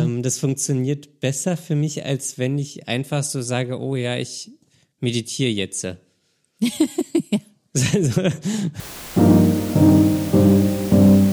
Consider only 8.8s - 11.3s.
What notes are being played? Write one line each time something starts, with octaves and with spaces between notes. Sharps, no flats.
G2 F3 A#3 D#4
G2 D#3 C4 D#4
G2 G3 D#4 G4 C5
G2 G3 C4